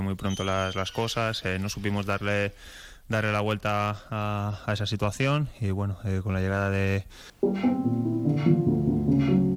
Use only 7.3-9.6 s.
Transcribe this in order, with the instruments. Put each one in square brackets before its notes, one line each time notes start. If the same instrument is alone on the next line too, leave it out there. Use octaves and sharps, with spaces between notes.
[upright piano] G3
C4
A#2
E4
D3
F3
D2
D2
C#3
F#3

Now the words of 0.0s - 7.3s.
muy pronto las, las cosas, eh, no supimos darle, darle la vuelta a, esa situación y bueno, con la llegada de